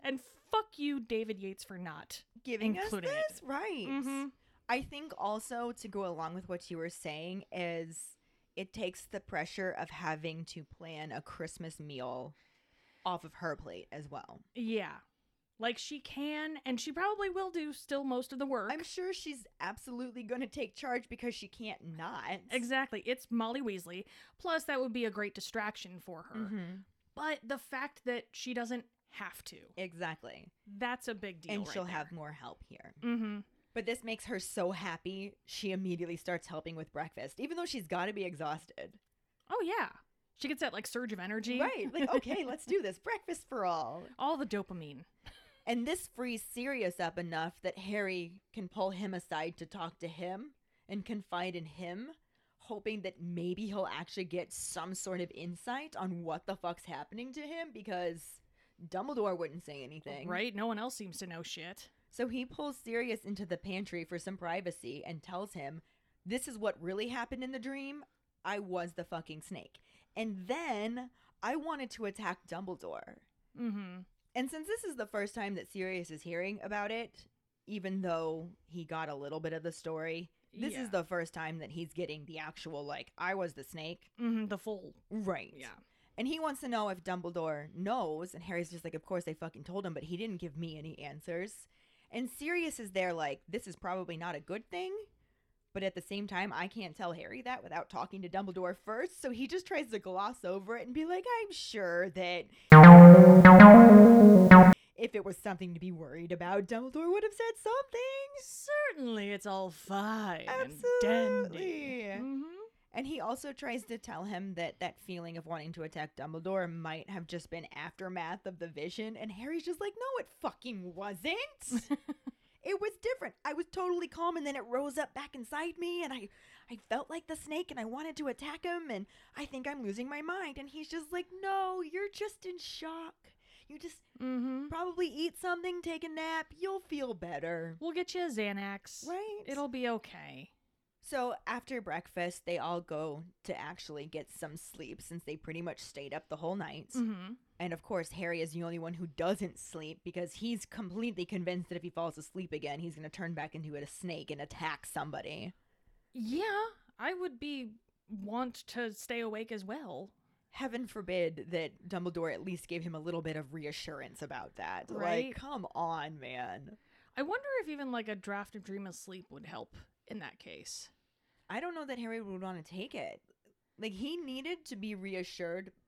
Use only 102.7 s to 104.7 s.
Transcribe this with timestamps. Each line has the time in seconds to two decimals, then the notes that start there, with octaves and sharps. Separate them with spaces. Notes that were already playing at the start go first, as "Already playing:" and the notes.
102.72 D#3
102.83 F3
103.13 F#3
103.45 F#3
103.60 G#3
103.74 A#3
103.89 G#3
104.05 A#3
104.21 G#3
104.35 F#3
104.51 F#3